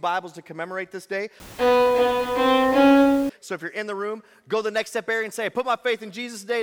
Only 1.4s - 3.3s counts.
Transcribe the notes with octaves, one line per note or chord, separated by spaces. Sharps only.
B3
B3
C4
C#4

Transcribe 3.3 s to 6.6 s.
So if you're in the room, go to the next step area and say, I put my faith in Jesus today.